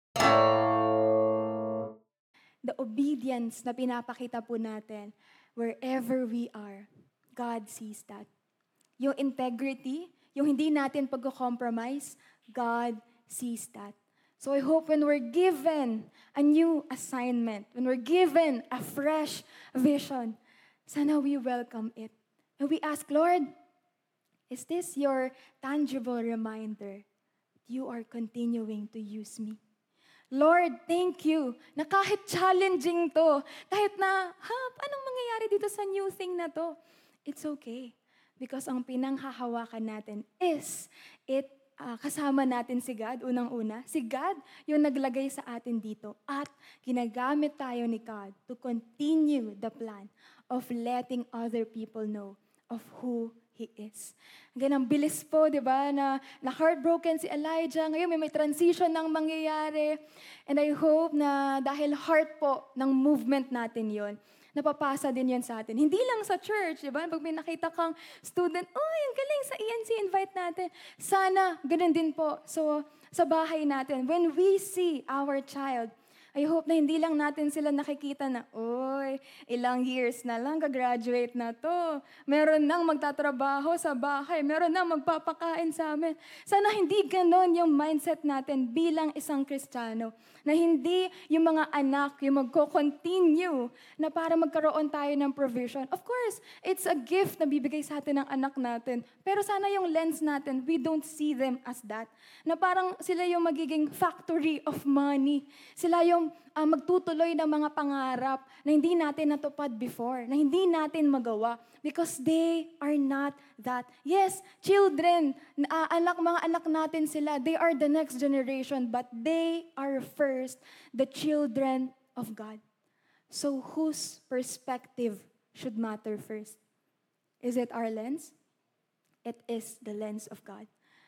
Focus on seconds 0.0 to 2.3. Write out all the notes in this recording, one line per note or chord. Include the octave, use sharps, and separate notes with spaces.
A2 A#3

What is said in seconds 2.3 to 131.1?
The obedience na pinapakita po natin, wherever we are, God sees that. Yung integrity, yung hindi natin pag-compromise, God sees that. So I hope when we're given a new assignment, when we're given a fresh vision, sana we welcome it. And we ask, Lord, is this your tangible reminder that you are continuing to use me? Lord, thank you na kahit challenging to, kahit na, ha, anong mangyayari dito sa new thing na to? It's okay. Because ang pinanghahawakan natin is, it uh, kasama natin si God, unang-una. Si God yung naglagay sa atin dito. At ginagamit tayo ni God to continue the plan of letting other people know of who He is. Ganang bilis po, di ba, na, na heartbroken si Elijah. Ngayon may, may transition nang mangyayari. And I hope na dahil heart po ng movement natin yon napapasa din yan sa atin. Hindi lang sa church, di ba? Pag may nakita kang student, oh, ang galing sa ENC, invite natin. Sana, ganun din po. So, sa bahay natin, when we see our child I hope na hindi lang natin sila nakikita na, oy, ilang years na lang, gagraduate na to. Meron nang magtatrabaho sa bahay. Meron nang magpapakain sa amin. Sana hindi ganon yung mindset natin bilang isang Kristiyano. Na hindi yung mga anak yung magko-continue na para magkaroon tayo ng provision. Of course, it's a gift na bibigay sa atin ng anak natin. Pero sana yung lens natin, we don't see them as that. Na parang sila yung magiging factory of money. Sila yung uh, magtutuloy ng mga pangarap na hindi natin natupad before, na hindi natin magawa because they are not that. Yes, children, uh, anak, mga anak natin sila, they are the next generation, but they are first the children of God. So whose perspective should matter first? Is it our lens? It is the lens of God.